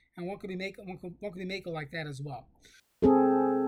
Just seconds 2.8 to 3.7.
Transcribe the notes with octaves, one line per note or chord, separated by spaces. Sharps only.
C4 G#4 A4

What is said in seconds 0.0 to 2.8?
and one could be make one could, one could be like that as well.